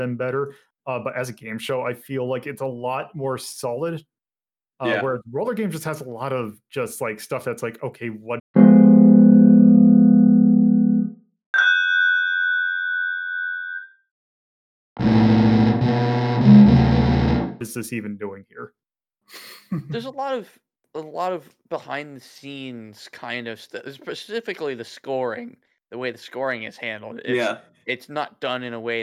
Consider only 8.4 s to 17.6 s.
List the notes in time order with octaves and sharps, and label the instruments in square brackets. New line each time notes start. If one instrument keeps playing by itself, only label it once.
[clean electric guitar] F3 G#3 A3 B3 G4 C5
[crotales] F#6 G6
[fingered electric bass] B1 A2
B2 A#3
C3 G#3
D2 C3 F#3 A#3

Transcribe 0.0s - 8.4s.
been better. Uh, but as a game show, I feel like it's a lot more solid uh, Yeah. Where roller game just has a lot of just like stuff that's like, okay, what